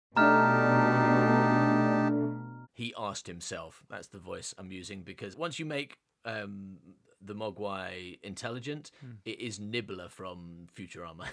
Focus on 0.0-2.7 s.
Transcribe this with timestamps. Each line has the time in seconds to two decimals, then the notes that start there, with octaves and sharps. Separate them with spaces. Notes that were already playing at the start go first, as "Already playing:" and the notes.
0.17 B2 A3 D4 D#4 G4 A5 A#5 F6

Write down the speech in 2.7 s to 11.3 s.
He asked himself. That's the voice I'm using because once you make um, the Mogwai intelligent, it is Nibbler from Futurama.